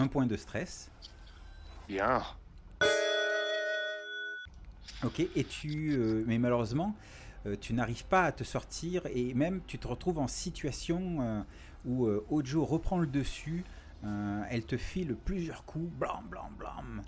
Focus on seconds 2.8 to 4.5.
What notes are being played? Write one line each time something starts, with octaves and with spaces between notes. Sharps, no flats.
E4 G#4 A4 D5 D#5 F#6